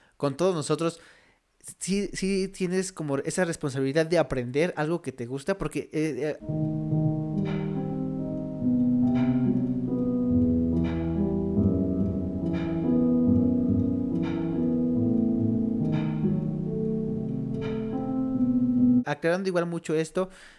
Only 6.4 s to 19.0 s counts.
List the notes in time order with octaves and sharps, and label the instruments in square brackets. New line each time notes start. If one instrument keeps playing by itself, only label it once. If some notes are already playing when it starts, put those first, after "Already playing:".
Already playing: [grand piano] A3 D#4
D#3
D#3
G3
C4
D#4
B2
C3
F#3
B3
E2
E3
G3
F#2
F#2
E3
B3
F#2
F#2
E3
B3
A2
A2
D#3
F#3
A3
C3
A3
C4
B2
B2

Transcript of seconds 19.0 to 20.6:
aclarando igual mucho esto,